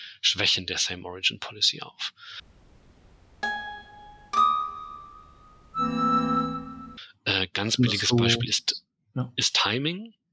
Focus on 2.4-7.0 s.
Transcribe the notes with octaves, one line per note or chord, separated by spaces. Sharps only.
G#5
D6 D#6
D2 E3 A#3 C4 E6